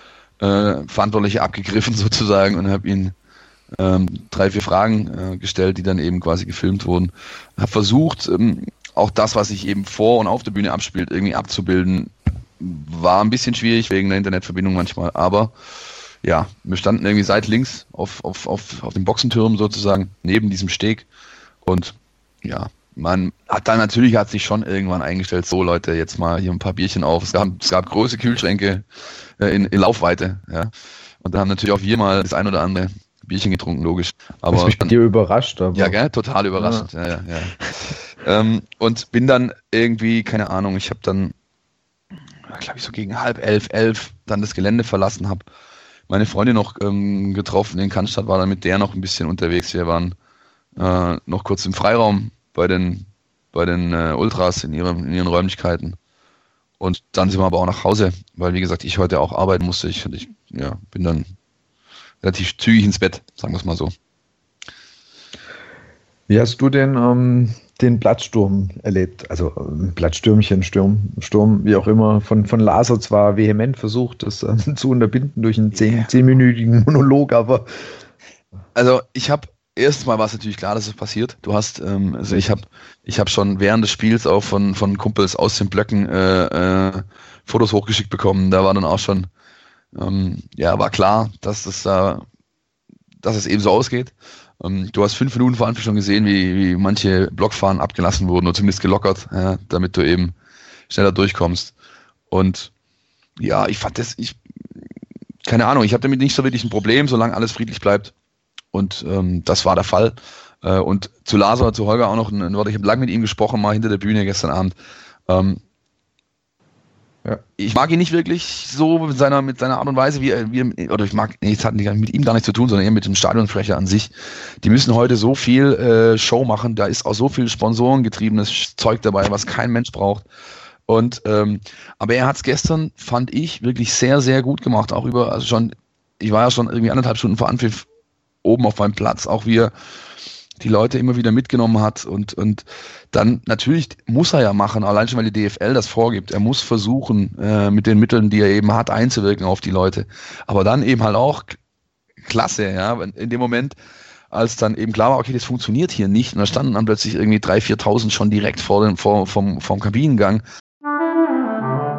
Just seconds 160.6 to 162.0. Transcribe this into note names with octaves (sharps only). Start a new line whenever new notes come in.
D4
E4
E4
C4
A3
C3
D3